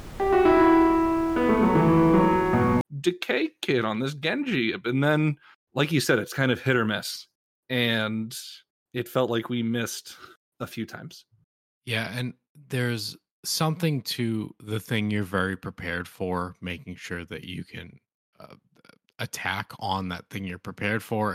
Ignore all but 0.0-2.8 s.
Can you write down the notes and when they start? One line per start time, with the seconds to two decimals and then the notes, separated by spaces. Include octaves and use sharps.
0.20 G4
0.33 F#4
0.45 E4
1.36 B3
1.49 A3
1.63 F#3
1.75 E3
2.14 F#3
2.53 B2